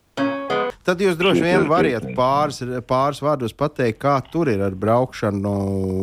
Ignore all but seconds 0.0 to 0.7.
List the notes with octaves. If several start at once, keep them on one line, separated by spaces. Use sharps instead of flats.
A#2 C#4
F3 G#3 B3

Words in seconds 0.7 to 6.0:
Tad jūs droši Šis vien piektais, pāris, pāris vārdos pateikt, kā tur ir ar braukšanu.